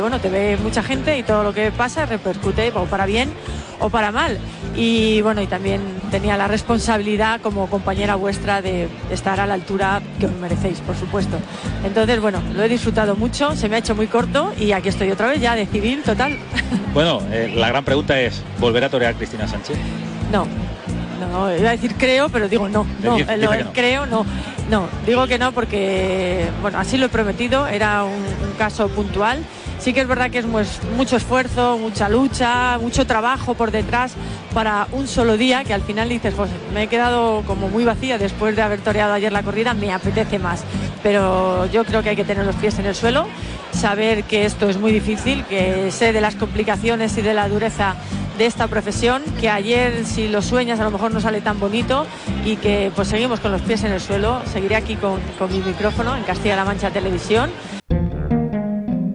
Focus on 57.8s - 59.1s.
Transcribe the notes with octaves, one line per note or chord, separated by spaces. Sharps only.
A1 D#2 E3 F3
D1 D2
D#3 A#3
G#3
F3 G3 G#3 B3